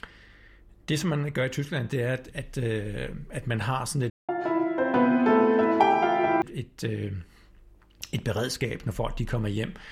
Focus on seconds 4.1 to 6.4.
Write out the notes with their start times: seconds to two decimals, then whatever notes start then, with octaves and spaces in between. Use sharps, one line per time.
4.29 F4 F5
4.45 E4 E5
4.78 C4 C5
4.94 B3 B4
5.26 A3 A4
5.59 E4 E5
5.80 G4 G5
6.02 F4 F5
6.24 E4 E5